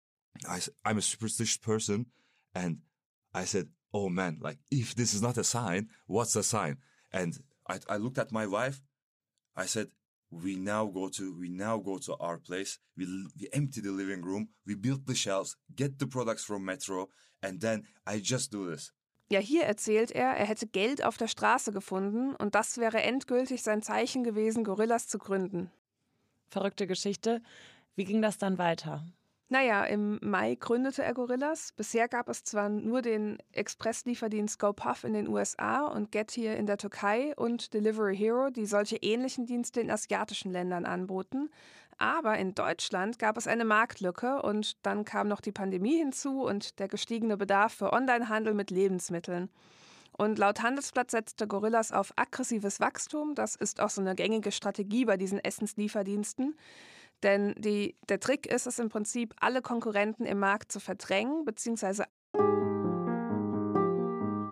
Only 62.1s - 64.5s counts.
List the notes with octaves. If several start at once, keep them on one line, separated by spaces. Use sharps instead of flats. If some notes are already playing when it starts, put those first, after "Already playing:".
G#2 G4 G#4
G#2
F3
A#3
G#2
G#2
F3 G4
A#3
G#2